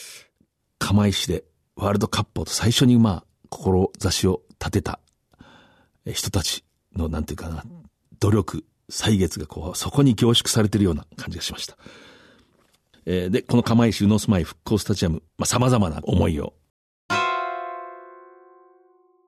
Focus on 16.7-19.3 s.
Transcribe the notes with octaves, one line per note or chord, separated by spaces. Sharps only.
F4 F#4 B4 C5 E5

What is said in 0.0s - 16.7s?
釜石でワールドカップをと最初にまあ、志を立てた人たちの、なんていうかな、努力、歳月がこう、そこに凝縮されてるような感じがしました。えー、で、この釜石宇野住まい復興スタジアム、まあ、様々な思いを、